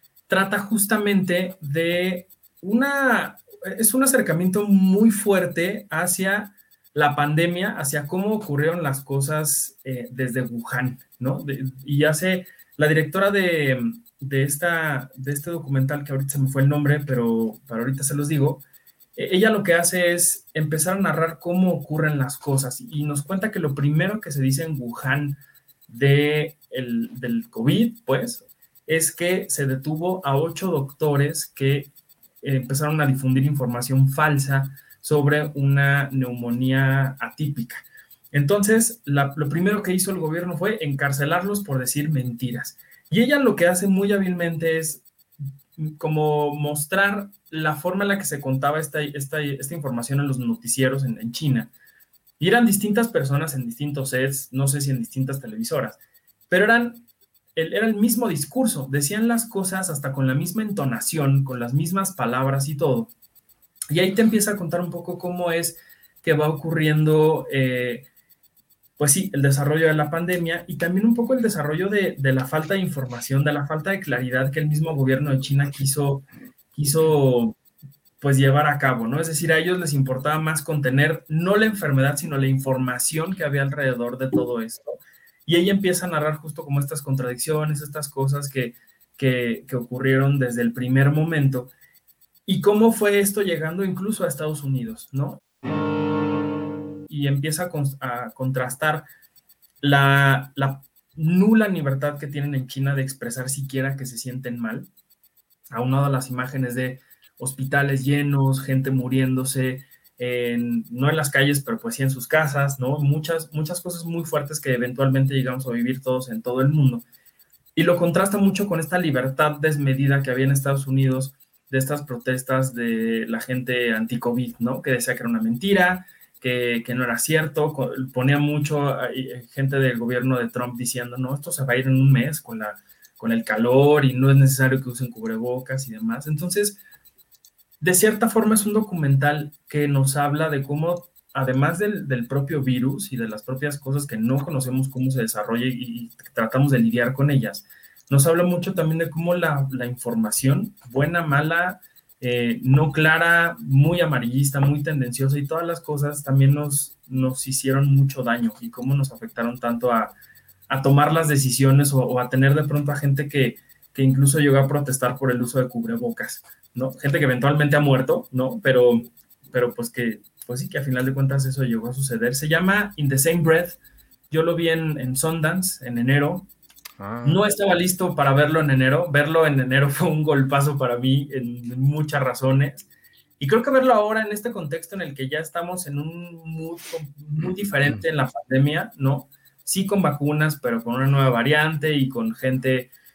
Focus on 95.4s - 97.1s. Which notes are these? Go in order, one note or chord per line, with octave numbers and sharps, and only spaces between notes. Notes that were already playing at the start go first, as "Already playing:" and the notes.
G#2 D3 D#3